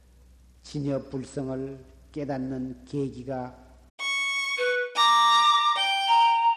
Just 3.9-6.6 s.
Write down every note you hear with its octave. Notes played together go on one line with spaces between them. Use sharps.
C#6
B4
A#5 D6
G5
A#5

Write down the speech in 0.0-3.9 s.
진여불성을 깨닫는 계기가